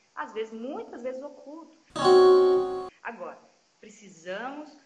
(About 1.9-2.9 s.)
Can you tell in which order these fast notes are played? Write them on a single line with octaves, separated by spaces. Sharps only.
D#4 C#4 C4 F#4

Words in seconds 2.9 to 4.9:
Agora, precisamos